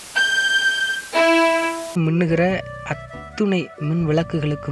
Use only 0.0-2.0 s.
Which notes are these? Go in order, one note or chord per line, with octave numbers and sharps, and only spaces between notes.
G6
E4